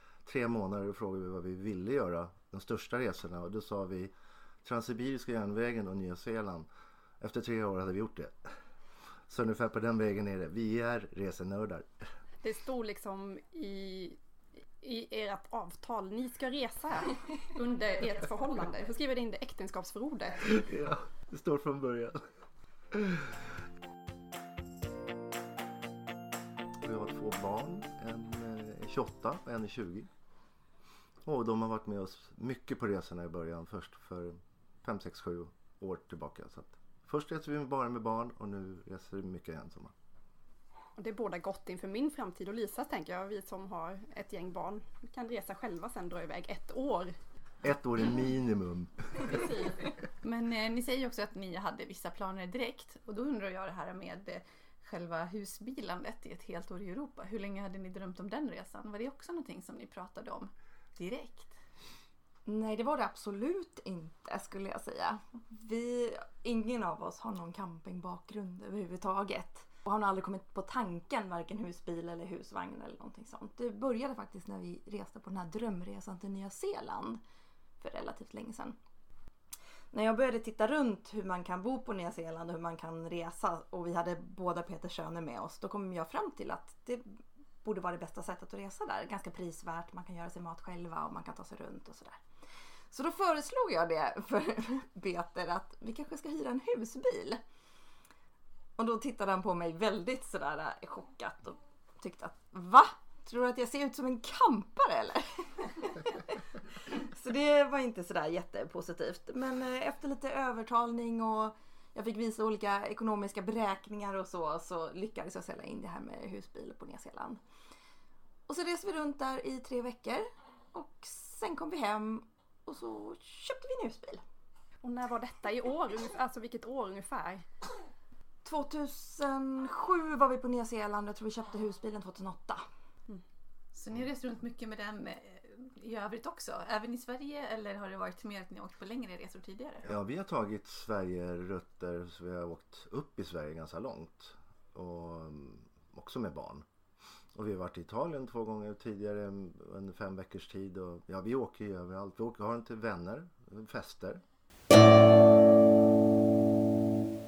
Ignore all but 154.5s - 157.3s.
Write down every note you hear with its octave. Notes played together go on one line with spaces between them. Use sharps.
F#2 A2 F3 D5